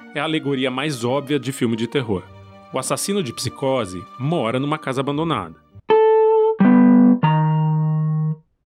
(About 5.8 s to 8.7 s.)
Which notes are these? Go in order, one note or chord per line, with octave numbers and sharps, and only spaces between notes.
A4
G3 B3
D#3 A#5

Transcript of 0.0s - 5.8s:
É a alegoria mais óbvia de filme de terror. O assassino de psicose mora numa casa abandonada.